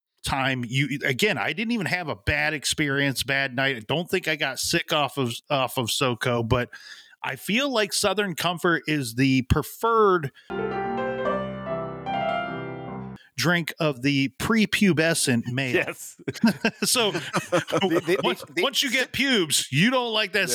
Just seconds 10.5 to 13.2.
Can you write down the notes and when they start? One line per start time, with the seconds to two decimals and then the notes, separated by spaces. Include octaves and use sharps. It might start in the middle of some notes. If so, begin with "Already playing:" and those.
Already playing: C2 F4 G4
10.59 A4
10.71 G4
10.85 A#2
10.97 C5
11.18 C5
11.25 C2 D5
11.66 C3 E3 E5
12.06 C2 G5
12.14 F5
12.21 E5
12.29 F5
12.47 C3 E3
12.88 C2